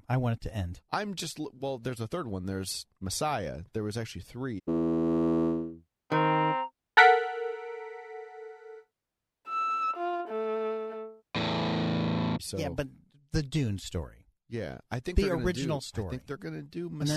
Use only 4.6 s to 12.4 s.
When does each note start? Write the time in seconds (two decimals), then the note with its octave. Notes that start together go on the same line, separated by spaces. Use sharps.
4.68 E2
6.12 D#3 C4 A#5
6.97 A4 A#4 F#5 B6 D7
9.48 E6
9.97 F4
10.28 A3
11.35 E2 A2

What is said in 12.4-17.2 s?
So Yeah, but the Dune story, yeah, I think The original do, story. I think they're going to do and Messiah.